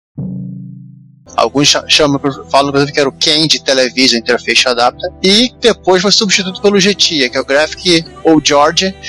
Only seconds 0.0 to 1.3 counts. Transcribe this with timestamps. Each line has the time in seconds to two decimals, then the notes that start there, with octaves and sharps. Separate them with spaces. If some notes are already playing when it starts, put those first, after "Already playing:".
0.18 C3 D#3 F#3 C#4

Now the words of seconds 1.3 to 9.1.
Alguns cha- chamam, falam inclusive que era o CAND Television Interface Adapter. E depois foi substituído pelo GTIA, que é o Graphic ou George